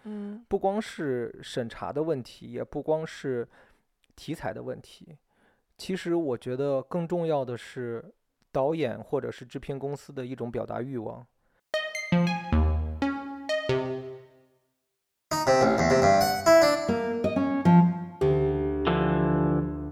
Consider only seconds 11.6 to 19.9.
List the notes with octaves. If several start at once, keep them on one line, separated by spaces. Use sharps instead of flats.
D#5
C7
F3
G#5
D#2
C#4
D#5
C3
D#4
C3
A1
E2
C3
G2
F#5
E4
D4
A#3
D#5
C#4
F3
D2 G4
D3 E3 F3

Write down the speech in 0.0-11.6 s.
嗯不光是审查的问题，也不光是题材的问题。其实我觉得更重要的是导演或者是制片公司的一种表达欲望，